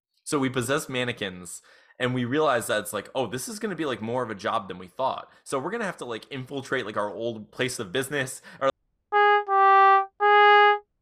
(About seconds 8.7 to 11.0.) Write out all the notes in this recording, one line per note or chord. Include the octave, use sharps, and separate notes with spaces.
G#4
G4
G#4